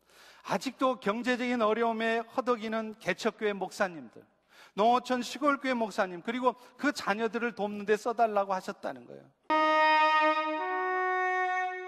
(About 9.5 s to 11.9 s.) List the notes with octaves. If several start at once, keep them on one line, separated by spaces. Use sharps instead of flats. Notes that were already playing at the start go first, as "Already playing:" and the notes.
Already playing: D#4
F#4